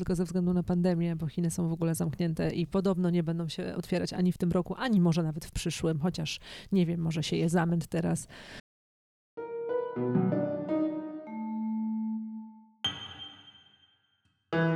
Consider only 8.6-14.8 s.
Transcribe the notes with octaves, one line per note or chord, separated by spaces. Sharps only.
A#4
B4
B2
F#2
D4
D#4
A3
G7
E3